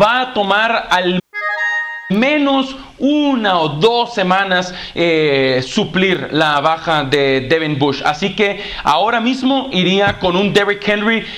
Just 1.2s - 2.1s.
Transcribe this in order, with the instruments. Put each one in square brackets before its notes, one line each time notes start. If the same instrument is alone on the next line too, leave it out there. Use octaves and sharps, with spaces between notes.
[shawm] G#4
D#5
G#5
A#5